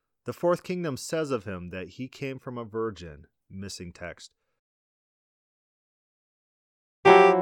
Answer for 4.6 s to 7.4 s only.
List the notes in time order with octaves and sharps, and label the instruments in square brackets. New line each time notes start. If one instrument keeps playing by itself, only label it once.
[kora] F3 F#3 E4 [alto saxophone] G4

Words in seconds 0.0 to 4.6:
The fourth kingdom says of him that he came from a virgin. Missing text.